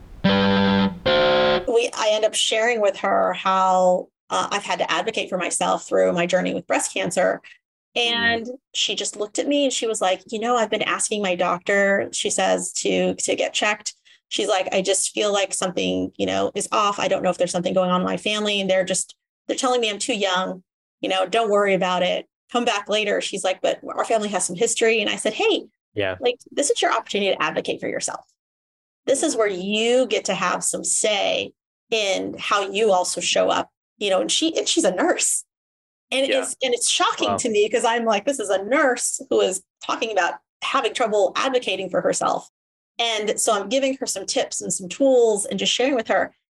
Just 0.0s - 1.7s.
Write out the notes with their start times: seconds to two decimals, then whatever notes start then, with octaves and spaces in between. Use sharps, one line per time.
0.25 G3 B4
1.06 F#4 C5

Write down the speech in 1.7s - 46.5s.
we, I end up sharing with her how uh, I've had to advocate for myself through my journey with breast cancer. Mm-hmm. And she just looked at me and she was like, you know, I've been asking my doctor, she says, to, to get checked she's like, I just feel like something, you know, is off. I don't know if there's something going on in my family. And they're just, they're telling me I'm too young, you know, don't worry about it. Come back later. She's like, but our family has some history. And I said, Hey, yeah, like this is your opportunity to advocate for yourself. This is where you get to have some say in how you also show up, you know, and she, and she's a nurse. And yeah. it's, and it's shocking wow. to me because I'm like, this is a nurse who is talking about having trouble advocating for herself and so I'm giving her some tips and some tools and just sharing with her.